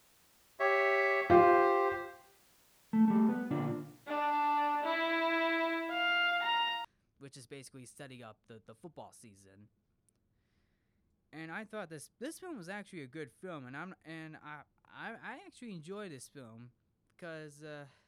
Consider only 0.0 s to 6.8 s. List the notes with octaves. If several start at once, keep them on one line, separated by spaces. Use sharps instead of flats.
G4 C#5 E5
F4 G4 C5
A3
G3 A3
B3
A#2 D3 D4 F4
D4
E4
F5
A#5